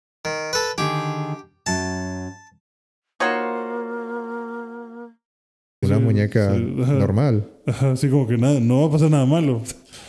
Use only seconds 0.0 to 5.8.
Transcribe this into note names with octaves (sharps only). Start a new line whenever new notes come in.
D#3
A4 B4
D3 D#3 G4 G#4
F#2 F#3 A5
A#3 D#4 F4 F#4 C5 C#5